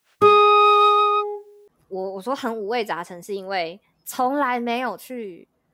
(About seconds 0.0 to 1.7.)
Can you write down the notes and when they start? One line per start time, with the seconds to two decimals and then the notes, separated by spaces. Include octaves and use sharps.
0.22 G#4 D#6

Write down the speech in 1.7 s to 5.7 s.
我我说很五味杂陈，是因为从来没有去